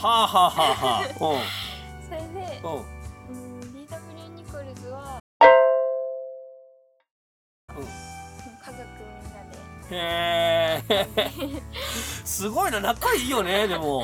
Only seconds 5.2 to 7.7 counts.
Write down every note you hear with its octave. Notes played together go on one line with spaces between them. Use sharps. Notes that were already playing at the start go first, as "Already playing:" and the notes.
C5 E5 A#5